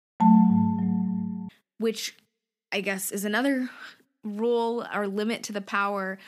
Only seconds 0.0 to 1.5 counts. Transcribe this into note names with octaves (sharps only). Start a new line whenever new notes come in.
F#3 A3 A5
G#2
F#3 A3
G#2